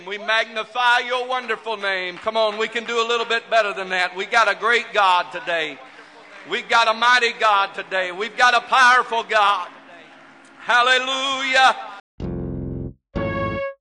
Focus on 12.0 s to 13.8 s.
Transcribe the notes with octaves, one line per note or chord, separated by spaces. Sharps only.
F1 C2 F2
G#1 F2 A2 C#5